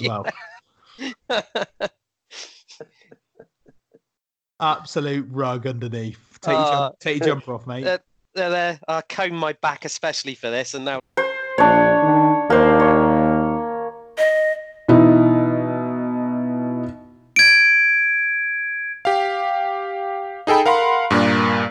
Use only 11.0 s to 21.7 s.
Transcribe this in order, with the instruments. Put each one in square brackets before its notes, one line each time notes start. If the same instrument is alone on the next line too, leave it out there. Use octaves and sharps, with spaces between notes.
[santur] C5
[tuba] A#1 [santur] D4 C#5
[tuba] D#3
[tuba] D#2 [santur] A#3 C5
[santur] C#5
[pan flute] D#5
[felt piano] B2 E3 D#4 E4
[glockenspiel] G#6 D7
[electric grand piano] G4 F5
D#4 G#4 A4 G5 B5
A#4 F5 F#5 B5 C6
G2 A#2 A#3 D4